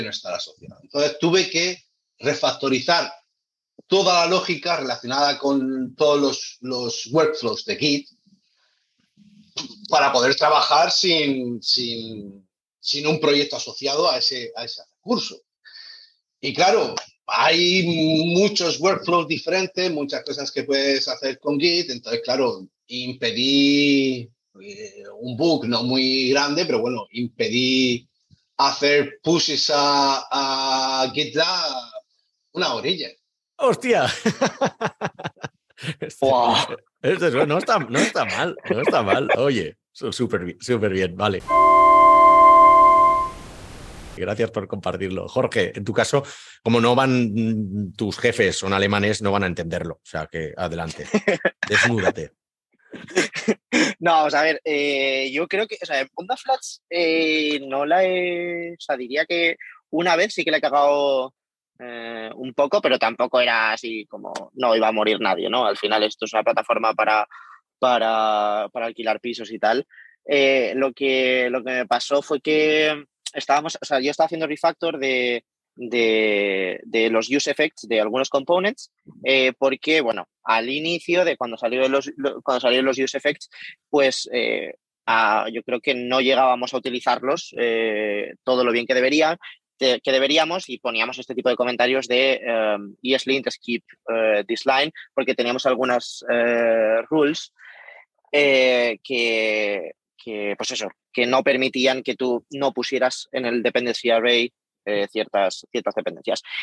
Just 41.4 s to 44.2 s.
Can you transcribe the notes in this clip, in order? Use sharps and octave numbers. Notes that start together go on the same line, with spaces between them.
D4 E4 F#4 C6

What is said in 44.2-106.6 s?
gracias por compartirlo. Jorge, en tu caso, como no van tus jefes, son alemanes, no van a entenderlo. O sea que adelante, desnúdate. No, vamos a ver, eh, yo creo que, o sea, en Onda Flats eh, no la he, o sea, diría que una vez sí que le he cagado eh, un poco, pero tampoco era así como no iba a morir nadie, ¿no? Al final esto es una plataforma para, para, alquilar pisos y tal. lo, que, lo que me pasó fue que estábamos, o sea, yo estaba haciendo refactor de, de, los use effects de algunos components, eh, porque, bueno, al inicio de cuando salieron los, cuando salieron los use effects, pues eh, yo creo que no llegábamos a utilizarlos eh, todo lo bien que deberían. que deberíamos y poníamos este tipo de comentarios de um, ESLint, skip this line, porque teníamos algunas rules que, que, pues eso, que no permitían que tú no pusieras en el dependency array eh, ciertas, ciertas dependencias.